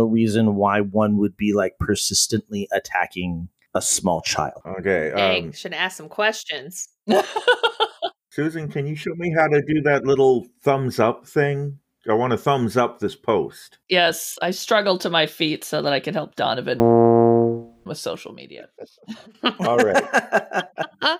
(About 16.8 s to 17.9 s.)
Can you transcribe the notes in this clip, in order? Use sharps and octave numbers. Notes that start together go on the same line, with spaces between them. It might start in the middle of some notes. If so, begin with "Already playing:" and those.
Already playing: A#2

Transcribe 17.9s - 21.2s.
with social media. All right.